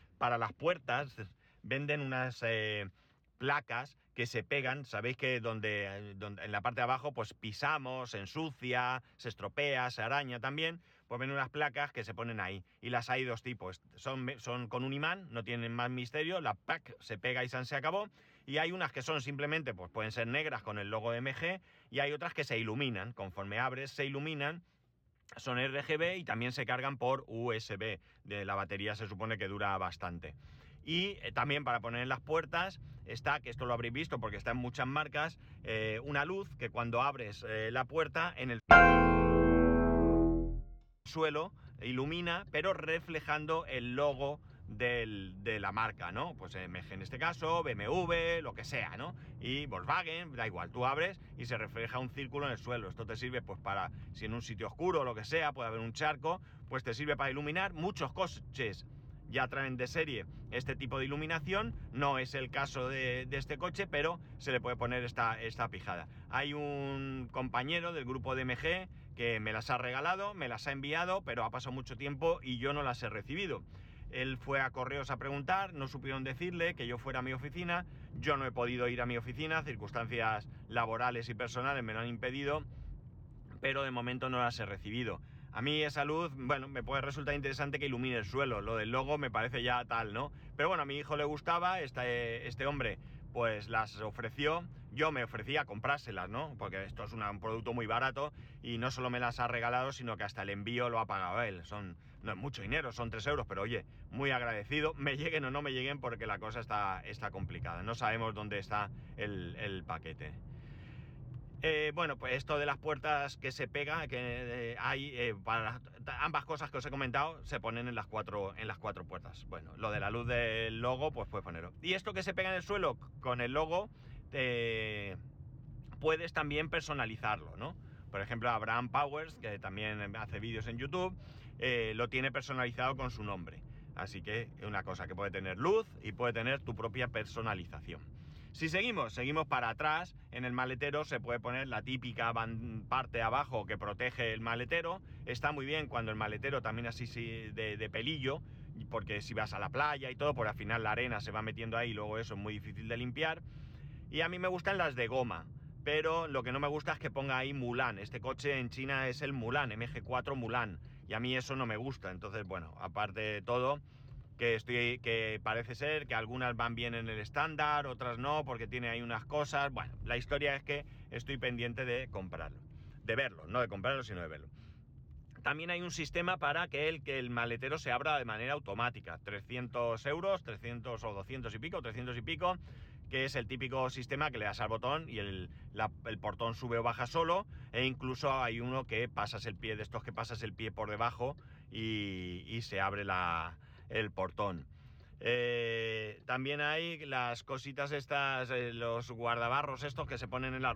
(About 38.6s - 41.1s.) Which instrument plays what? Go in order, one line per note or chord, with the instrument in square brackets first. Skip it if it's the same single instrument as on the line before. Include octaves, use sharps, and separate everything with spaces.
[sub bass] E1 [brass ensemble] E2 [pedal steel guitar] A3 C5 G5 [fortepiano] F5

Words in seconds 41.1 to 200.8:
suelo ilumina, pero reflejando el logo de la marca, ¿no? Pues en este caso, BMW, lo que sea, ¿no? Y Volkswagen, da igual, tú abres y se refleja un círculo en el suelo. Esto te sirve pues para, si en un sitio oscuro o lo que sea, puede haber un charco, pues te sirve para iluminar. Muchos coches ya traen de serie este tipo de iluminación. No es el caso de, este coche, pero se le puede poner esta, esta pijada. Hay un compañero del grupo de MG que me las ha regalado, me las ha enviado, pero ha pasado mucho tiempo y yo no las he recibido. Él fue a correos a preguntar, no supieron decirle que yo fuera a mi oficina, yo no he podido ir a mi oficina, circunstancias laborales y personales me lo han impedido, pero de momento no las he recibido. A mí esa luz, bueno, me puede resultar interesante que ilumine el suelo. Lo del logo me parece ya tal, ¿no? Pero bueno, a mi hijo le gustaba, este, este hombre pues las ofreció. Yo me ofrecía a comprárselas, ¿no? Porque esto es un producto muy barato y no solo me las ha regalado, sino que hasta el envío lo ha pagado él. Son, no es mucho dinero, son 3 euros, pero oye, muy agradecido. Me lleguen o no me lleguen porque la cosa está, está complicada. No sabemos dónde está el paquete. Eh, bueno, pues esto de las puertas que se pega, que eh, hay eh, para ambas cosas que os he comentado, se ponen en las cuatro en las cuatro puertas. Bueno, lo de la luz del logo, pues puedes ponerlo. Y esto que se pega en el suelo con el logo, puedes también personalizarlo, ¿no? Por ejemplo, Abraham Powers, que también hace vídeos en YouTube, lo tiene personalizado con su nombre. Así que es una cosa que puede tener luz y puede tener tu propia personalización. Si seguimos, seguimos para atrás, en el maletero se puede poner la típica parte abajo que protege el maletero. Está muy bien cuando el maletero también así de, de pelillo, porque si vas a la playa y todo, por al final la arena se va metiendo ahí y luego eso es muy difícil de limpiar. Y a mí me gustan las de goma, pero lo que no me gusta es que ponga ahí Mulan. Este coche en China es el Mulan, MG4 Mulan, y a mí eso no me gusta. Entonces, bueno, aparte de todo, que estoy que parece ser que algunas van bien en el estándar, otras no, porque tiene ahí unas cosas. Bueno, la historia es que estoy pendiente de comprarlo, de verlo, no de comprarlo, sino de verlo. También hay un sistema para que el, que el maletero se abra de manera automática. 300 euros, 300 o 200 y pico, 300 y pico, que es el típico sistema que le das al botón y el, el, portón sube o baja solo. E incluso hay uno que pasas el pie, de estos que pasas el pie por debajo y, y se abre la, el portón. Eh, también hay las cositas estas, eh, los guardabarros estos que se ponen en las